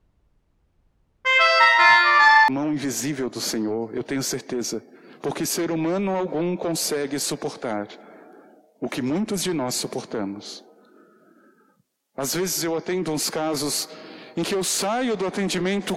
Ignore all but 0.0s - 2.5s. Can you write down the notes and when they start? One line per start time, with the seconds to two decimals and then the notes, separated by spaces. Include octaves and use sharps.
1.25 C5
1.40 E5
1.60 A#5
1.79 F4
2.05 D5
2.19 A5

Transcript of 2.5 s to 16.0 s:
mão invisível do Senhor, eu tenho certeza. Porque ser humano algum consegue suportar o que muitos de nós suportamos. Às vezes eu atendo uns casos em que eu saio do atendimento